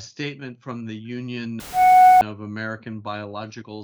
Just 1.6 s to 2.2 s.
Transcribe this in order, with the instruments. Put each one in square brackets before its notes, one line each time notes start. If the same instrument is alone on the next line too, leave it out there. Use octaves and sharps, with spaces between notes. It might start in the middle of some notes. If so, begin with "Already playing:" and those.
[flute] F#5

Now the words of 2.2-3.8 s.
of American Biological